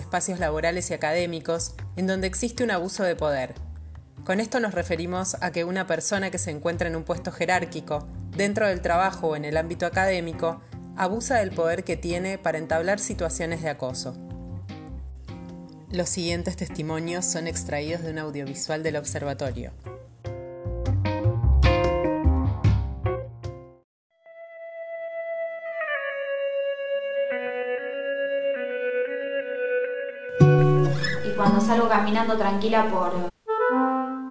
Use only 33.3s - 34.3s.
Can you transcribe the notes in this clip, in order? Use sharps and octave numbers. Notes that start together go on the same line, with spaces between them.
A4
B4
C4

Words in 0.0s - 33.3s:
espacios laborales y académicos, en donde existe un abuso de poder. Con esto nos referimos a que una persona que se encuentra en un puesto jerárquico, dentro del trabajo o en el ámbito académico, abusa del poder que tiene para entablar situaciones de acoso. Los siguientes testimonios son extraídos de un audiovisual del observatorio. Cuando salgo caminando tranquila por